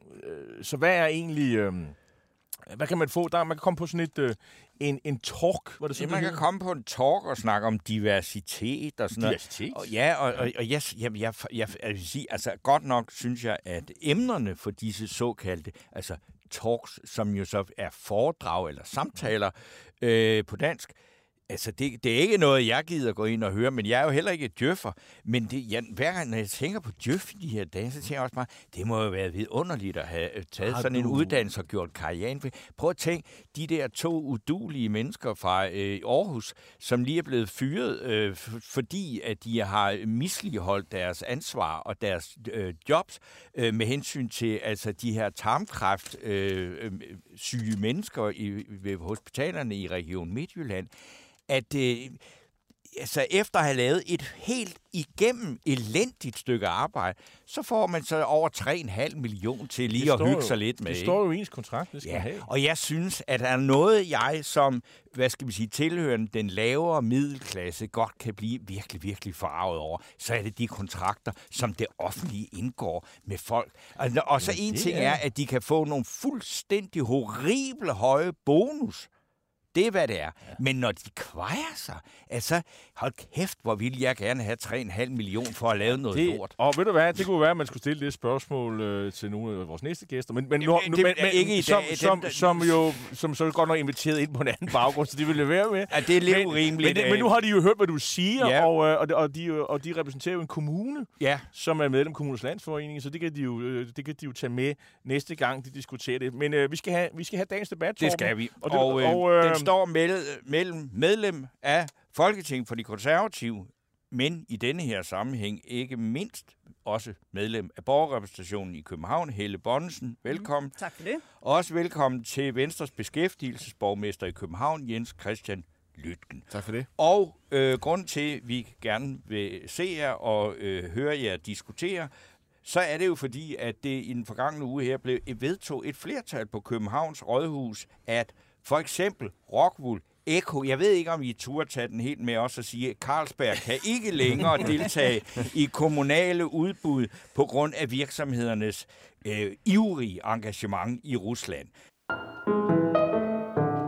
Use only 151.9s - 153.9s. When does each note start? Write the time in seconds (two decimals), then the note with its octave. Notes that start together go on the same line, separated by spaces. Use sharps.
152.10 F6
152.47 G#3
152.69 E3
152.95 D#5
153.13 A3
153.57 D3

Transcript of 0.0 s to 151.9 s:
øh, så hvad er egentlig... Øh, hvad kan man få? Der, man kan komme på sådan et, øh, en, en talk. Var det sådan, ja, man kan komme på en talk og snakke om diversitet og sådan diversitet? noget. Ja, og, og, og jeg, jeg, jeg, jeg, jeg vil sige, altså godt nok synes jeg, at emnerne for disse såkaldte, altså talks, som jo så er foredrag eller samtaler øh, på dansk, Altså, det, det er ikke noget, jeg gider gå ind og høre, men jeg er jo heller ikke djøffer. Men det, jeg, hver gang, når jeg tænker på djøf de her dage, så tænker jeg også bare, det må jo være vidunderligt at have øh, taget Har sådan du... en uddannelse og gjort karriere. Prøv at tænke, de der to udulige mennesker fra øh, Aarhus, som lige er blevet fyret, øh, fordi at de har misligeholdt deres ansvar og deres øh, jobs øh, med hensyn til altså de her tarmkræft øh, øh, syge mennesker i, ved hospitalerne i Region Midtjylland at øh, altså efter at have lavet et helt igennem elendigt stykke arbejde, så får man så over 3,5 million til lige at hygge jo- sig lidt med. Det står jo i ens kontrakt, det skal Ja, ja. have. og jeg synes, at der er noget, jeg som, hvad skal vi sige, tilhørende den lavere middelklasse, godt kan blive virkelig, virkelig farvet over, så er det de kontrakter, som det offentlige indgår med folk. Og, og så en det ting er- er, at de kan få nogle fuldstændig horrible høje bonus. Det er, hvad det er. Ja. Men når de kvejer sig, altså, hold kæft, hvor vil jeg gerne have 3,5 million for at lave noget Det, lort. og ved du hvad, det kunne være, at man skulle stille det spørgsmål øh, til nogle af vores næste gæster. Men, men, Jamen, nu, det men, men ikke i som, dag. som, Dem, der- som, jo som så godt nok inviteret ind på en anden baggrund, så de vil lade være med. Ja, det er lidt men, urimeligt, Men, det, øh. men nu har de jo hørt, hvad du siger, Ja. og, øh, og, de- og, de, og de repræsenterer jo en kommune, Ja, som er medlem af Kommunernes Landsforening, så det kan de jo, øh, det kan de jo tage med næste gang, de diskuterer det. Men øh, vi, skal have, vi skal have dagens debat, Det Torben. skal vi. Og, Og, det, og, øh, og, øh, den står mellem, mellem medlem af Folketinget for de konservative, men i denne her sammenhæng ikke mindst også medlem af borgerrepræsentationen i København, Helle Bonnesen. Velkommen. Tak for det. Også velkommen til Venstres beskæftigelsesborgmester i København, Jens Christian Lytken. Tak for det. Og øh, grund til, at vi gerne vil se jer og øh, høre jer diskutere, så er det jo fordi, at det i den forgangne uge her blev vedtog et flertal på Københavns Rådhus, at for eksempel Rockwool, Eko, jeg ved ikke, om I turde tage den helt med os og sige, at Carlsberg kan ikke længere deltage i kommunale udbud på grund af virksomhedernes øh, ivrige engagement i Rusland.